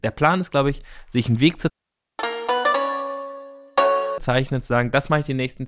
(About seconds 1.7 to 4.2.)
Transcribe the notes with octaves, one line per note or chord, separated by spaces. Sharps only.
A4
A#3 A#4
B3 B4
D5
C#4 C#5
F#3 A3 C#4 C#5